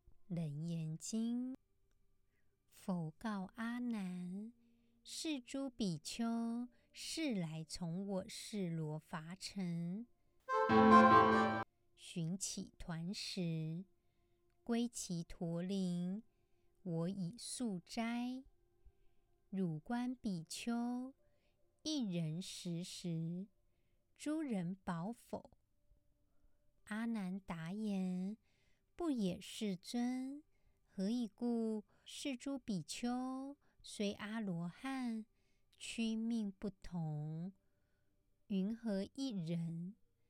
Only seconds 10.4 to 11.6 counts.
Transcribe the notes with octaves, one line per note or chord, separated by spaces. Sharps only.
A4 C5
A2 A3 C4
F4 C5 G5
A2 A3 G4
D5 G5